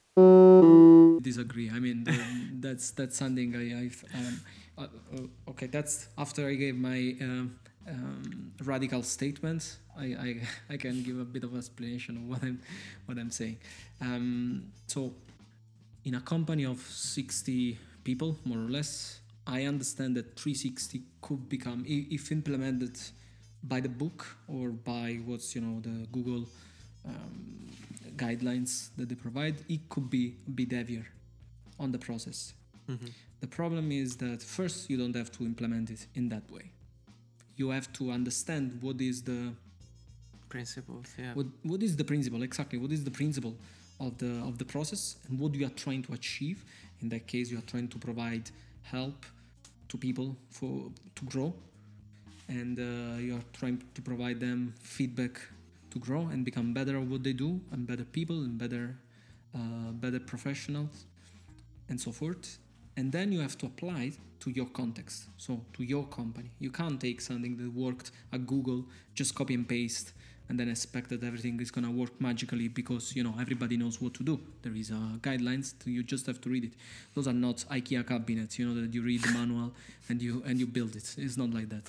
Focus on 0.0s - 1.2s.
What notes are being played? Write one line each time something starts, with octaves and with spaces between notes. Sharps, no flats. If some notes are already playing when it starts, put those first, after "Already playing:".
F#3
E3